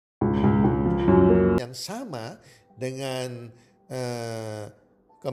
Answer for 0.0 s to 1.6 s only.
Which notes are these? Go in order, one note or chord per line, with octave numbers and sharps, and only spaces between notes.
C#2
C#2
C#2
F3
F#2
A#3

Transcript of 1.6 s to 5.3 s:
yang sama dengan uh,